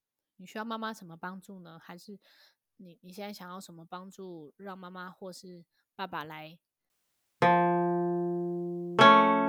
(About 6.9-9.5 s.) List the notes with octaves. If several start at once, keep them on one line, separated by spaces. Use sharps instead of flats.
F3
A3 C#4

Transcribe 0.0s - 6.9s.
你需要妈妈什么帮助呢？还是你你现在想要什么帮助，让妈妈或是爸爸来